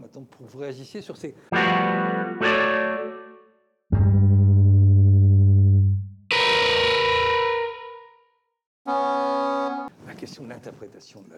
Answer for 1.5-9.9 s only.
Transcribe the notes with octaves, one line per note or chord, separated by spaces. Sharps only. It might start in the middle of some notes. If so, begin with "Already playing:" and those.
F3 G3 A3 B3 F#4
A3 F#4 A4 B4 C#5 D5
G2 G3 G#3
A#4 B4
B3 C#4